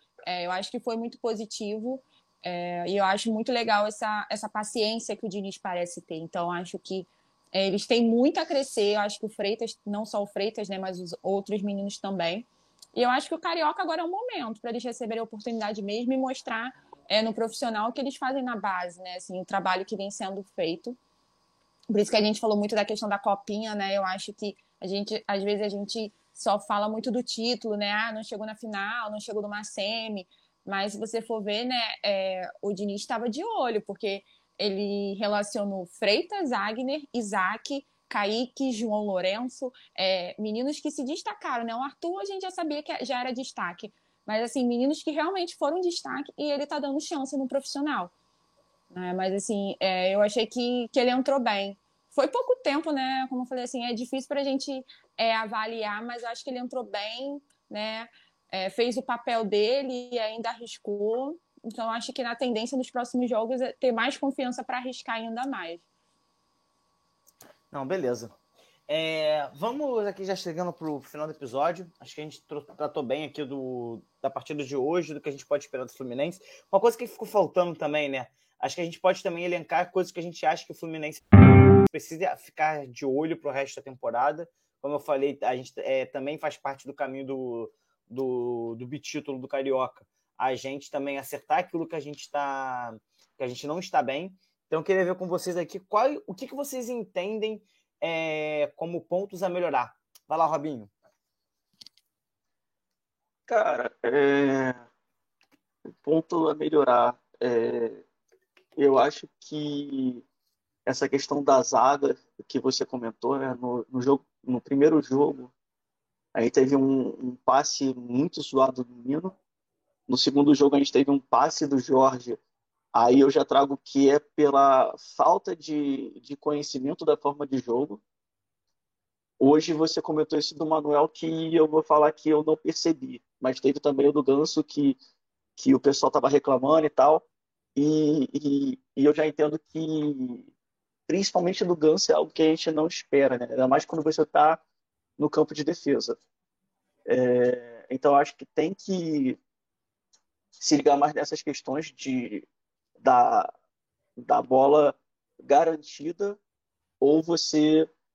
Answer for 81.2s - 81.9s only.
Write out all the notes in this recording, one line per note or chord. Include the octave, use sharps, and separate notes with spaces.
G2 C3 G3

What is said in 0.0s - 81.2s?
é, eu acho que foi muito positivo. É, e eu acho muito legal essa, essa paciência que o Diniz parece ter. Então, acho que é, eles têm muito a crescer. Eu acho que o Freitas, não só o Freitas, né, mas os outros meninos também. E eu acho que o Carioca agora é um momento para eles receberem a oportunidade mesmo e mostrar é, no profissional o que eles fazem na base, né? Assim, o trabalho que vem sendo feito. Por isso que a gente falou muito da questão da copinha, né? Eu acho que a gente, às vezes, a gente só fala muito do título, né? Ah, não chegou na final, não chegou numa semi. Mas se você for ver, né, é, o Diniz estava de olho, porque ele relacionou Freitas, Agner, Isaac, Kaique, João Lourenço, é, meninos que se destacaram, né? O Arthur a gente já sabia que já era destaque, mas assim, meninos que realmente foram destaque e ele tá dando chance no profissional. Né? Mas assim, é, eu achei que, que ele entrou bem. Foi pouco tempo, né? Como eu falei assim, é difícil para a gente é, avaliar, mas eu acho que ele entrou bem, né? É, fez o papel dele e ainda arriscou. Então, acho que na tendência dos próximos jogos é ter mais confiança para arriscar ainda mais. Não, beleza. É, vamos aqui já chegando para o final do episódio. Acho que a gente tratou bem aqui do, da partida de hoje, do que a gente pode esperar do Fluminense. Uma coisa que ficou faltando também, né? Acho que a gente pode também elencar coisas que a gente acha que o Fluminense